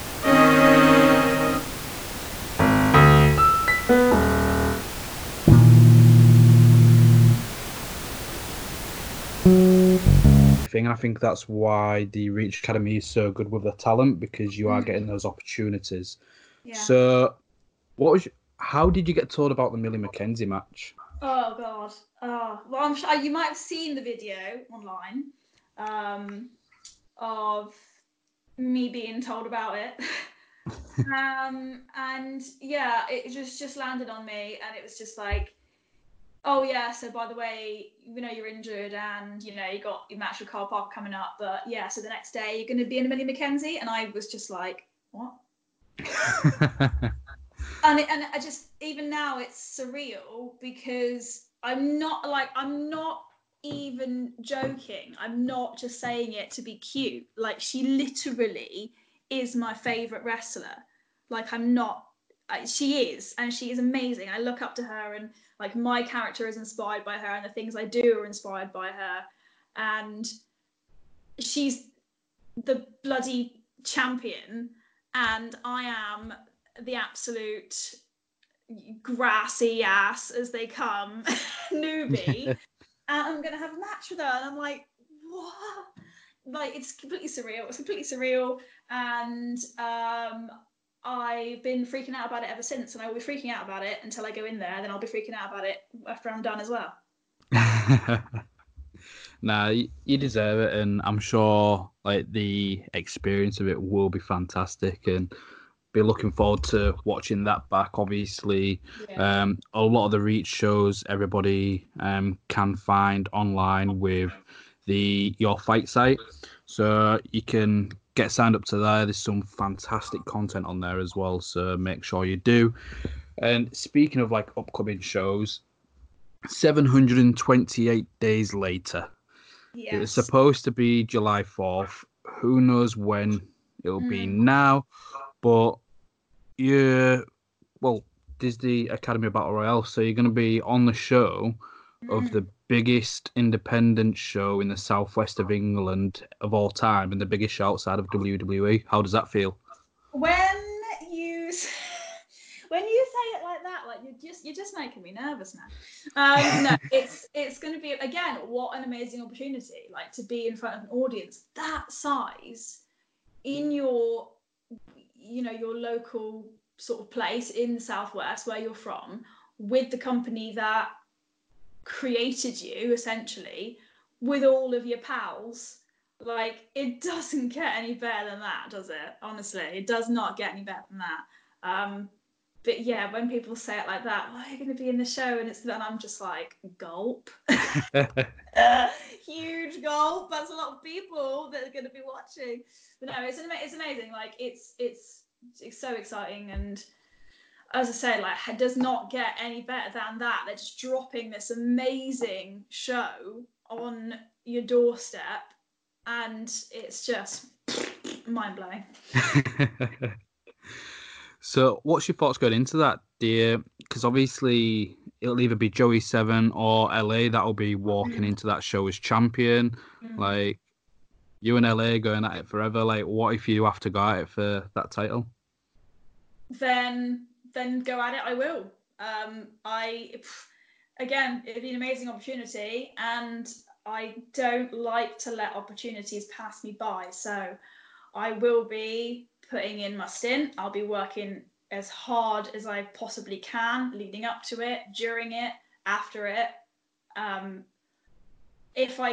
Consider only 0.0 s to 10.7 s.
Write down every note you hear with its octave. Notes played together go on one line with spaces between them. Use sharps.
D#3 C4 C#4 D#5
G#1
D2
E6
B6
B3
D#1
A#2 D#3 E3
F#3
F#1
C#2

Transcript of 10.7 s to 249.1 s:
thing, and I think that's why the Reach Academy is so good with the talent because you are mm. getting those opportunities. Yeah. So, what was? Your, How did you get told about the Millie McKenzie match? Oh God! Oh well, I'm sure you might have seen the video online um, of me being told about it. um, and yeah, it just just landed on me, and it was just like, oh yeah. So by the way, you know you're injured, and you know you got your match with Karl Parker coming up, but yeah. So the next day you're going to be in a Millie McKenzie, and I was just like, what? and it, and I just even now it's surreal because I'm not like I'm not even joking. I'm not just saying it to be cute. Like she literally is my favorite wrestler. Like I'm not she is and she is amazing i look up to her and like my character is inspired by her and the things i do are inspired by her and she's the bloody champion and i am the absolute grassy ass as they come newbie and i'm gonna have a match with her and i'm like what like it's completely surreal it's completely surreal and um, I've been freaking out about it ever since, and I will be freaking out about it until I go in there. Then I'll be freaking out about it after I'm done as well. nah, you deserve it, and I'm sure like the experience of it will be fantastic, and be looking forward to watching that back. Obviously, yeah. um, a lot of the reach shows everybody um, can find online with the your fight site, so you can get signed up to there. There's some fantastic content on there as well, so make sure you do. And speaking of like upcoming shows, 728 days later. Yes. It was supposed to be July 4th. Who knows when it'll mm. be now? But you're, well, Disney Academy Battle Royale, so you're going to be on the show mm. of the biggest independent show in the southwest of England of all time and the biggest show outside of WWE. How does that feel? When you when you say it like that, like you're just you're just making me nervous now. Um, no, it's it's going to be again what an amazing opportunity, like to be in front of an audience that size in your you know your local sort of place in the southwest where you're from with the company that created you essentially with all of your pals. Like it doesn't get any better than that, does it? Honestly, it does not get any better than that. Um, but yeah, when people say it like that, oh, you're going to be in the show, and it's then I'm just like, gulp, uh, huge gulp. That's a lot of people that are going to be watching. But no, it's an, it's amazing. Like it's it's it's so exciting, and as I said, like it does not get any better than that. They're just dropping this amazing show on your doorstep, and it's just mind blowing. So, what's your thoughts going into that, dear? Because obviously, it'll either be Joey Seven or LA that'll be walking mm. into that show as champion. Mm. Like, you and LA going at it forever. Like, what if you have to go at it for that title? Then, then go at it. I will. Um, I, again, it'd be an amazing opportunity, and I don't like to let opportunities pass me by. So, I will be putting in my stint. I'll be working as hard as I possibly can leading up to it, during it, after it. Um, if I